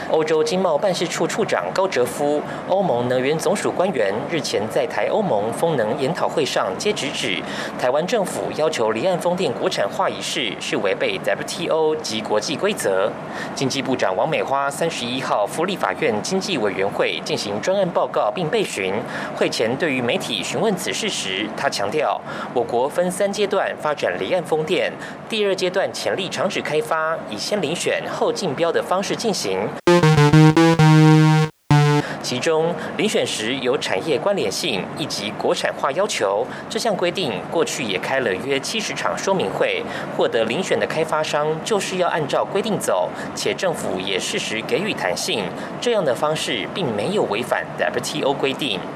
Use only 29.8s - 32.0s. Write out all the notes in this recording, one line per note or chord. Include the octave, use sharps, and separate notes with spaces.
F3
D#3
D3
D#3
E3
D#3
D3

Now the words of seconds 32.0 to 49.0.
其中遴选时有产业关联性以及国产化要求。这项规定过去也开了约七十场说明会，获得遴选的开发商就是要按照规定走，且政府也适时给予弹性。这样的方式并没有违反 WTO 规定。